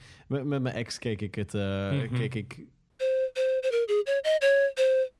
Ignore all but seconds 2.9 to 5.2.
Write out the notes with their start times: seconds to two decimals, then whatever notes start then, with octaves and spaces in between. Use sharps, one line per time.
3.00 C5
3.36 C5
3.63 C5
3.72 A#4
3.88 G#4
4.06 C#5
4.24 D#5
4.41 C#5
4.77 C5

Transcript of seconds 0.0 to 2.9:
Met, met mijn ex keek ik het... Mhm. keek ik